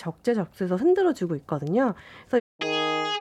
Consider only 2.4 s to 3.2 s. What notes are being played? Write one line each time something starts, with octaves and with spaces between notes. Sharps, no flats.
D#3 G#4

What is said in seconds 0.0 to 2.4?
적재적소에서 흔들어주고 있거든요. 그래서